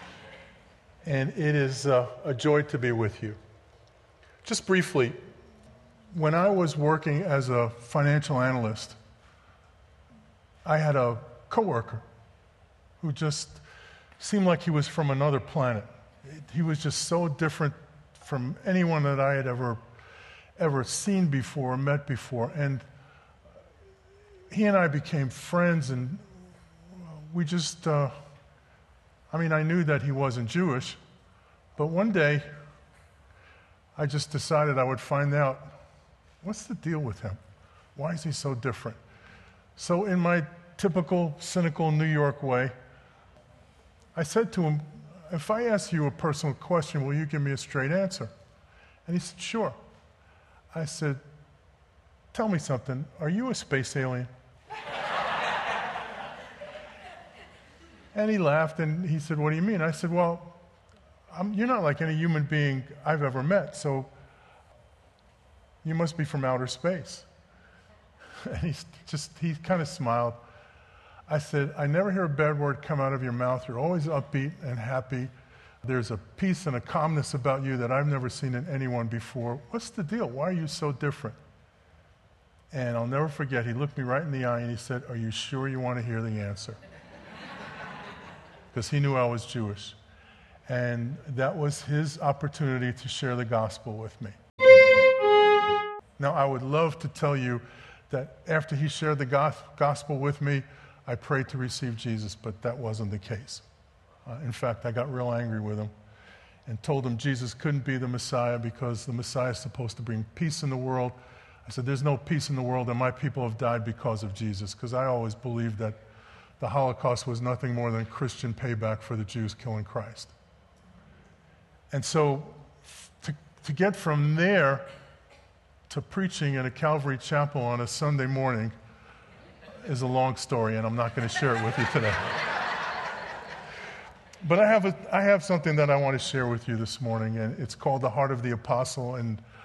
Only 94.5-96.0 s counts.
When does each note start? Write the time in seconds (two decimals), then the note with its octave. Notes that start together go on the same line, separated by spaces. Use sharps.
94.62 C5
95.21 G#4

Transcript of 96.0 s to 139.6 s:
Now, I would love to tell you that after he shared the gospel with me, I prayed to receive Jesus, but that wasn't the case. Uh, in fact, I got real angry with him and told him Jesus couldn't be the Messiah because the Messiah is supposed to bring peace in the world. I said, There's no peace in the world, and my people have died because of Jesus, because I always believed that the Holocaust was nothing more than Christian payback for the Jews killing Christ. And so, to, to get from there to preaching in a Calvary chapel on a Sunday morning is a long story, and I'm not going to share it with you today. but I have, a, I have something that I want to share with you this morning, and it's called The Heart of the Apostle, and